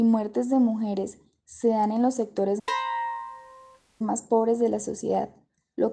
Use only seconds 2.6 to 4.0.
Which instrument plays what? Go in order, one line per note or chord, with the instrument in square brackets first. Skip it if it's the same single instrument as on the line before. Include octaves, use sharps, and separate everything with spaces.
[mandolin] C5 A#5 B5